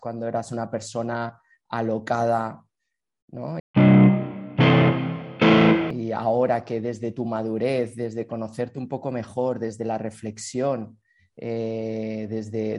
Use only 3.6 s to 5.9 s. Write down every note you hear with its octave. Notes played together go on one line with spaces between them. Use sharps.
C3 G3 D4
C3 E3 C4 A4 C5
E3 A3 E4 A4 C5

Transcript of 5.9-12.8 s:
Y ahora que desde tu madurez, desde conocerte un poco mejor, desde la reflexión, eh, desde,